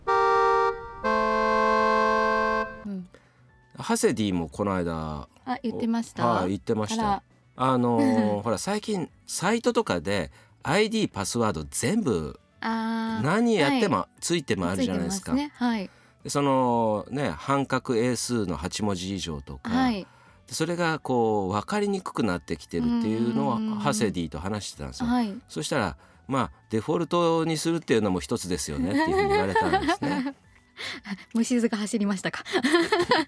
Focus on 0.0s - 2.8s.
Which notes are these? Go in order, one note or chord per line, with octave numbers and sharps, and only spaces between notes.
G4 A#4
A3 C5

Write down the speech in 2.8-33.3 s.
うんうんうん、ハセディもこの間あ言ってました？はい言ってました。あのー、 ほら最近サイトとかで ID パスワード全部何やってもついてもあるじゃないですか。ね。はい、そのね半角英数の8文字以上とか、はい、それがこう分かりにくくなってきてるっていうのはハセディと話してたんですよ。はい、そしたらまあデフォルトにするっていうのも一つですよねっていうふうに言われたんですね。虫図が走りましたか？